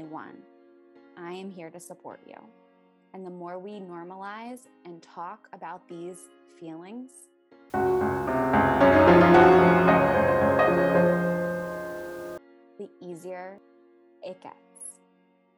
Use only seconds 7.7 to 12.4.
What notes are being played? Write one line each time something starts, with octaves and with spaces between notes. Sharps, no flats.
C#2 F#4
C#2
C3
C#2
F#2 C#4
D#4
F3 F4
F4
F3 F#4
F3
C#2 D#5
C#5
C#2 C5
C5
C#2 C#5
D#5
F3
C#5
F3 C5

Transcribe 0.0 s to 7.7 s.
one. I am here to support you. And the more we normalize and talk about these feelings,